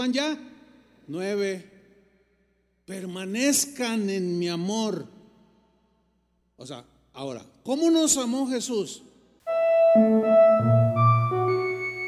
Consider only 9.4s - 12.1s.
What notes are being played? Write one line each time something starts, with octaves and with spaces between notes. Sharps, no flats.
E5
A3
E5
A#2
D6
F#4
C#7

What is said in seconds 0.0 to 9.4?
van ya? Nueve. Permanezcan en mi amor. O sea, ahora, ¿cómo nos amó Jesús?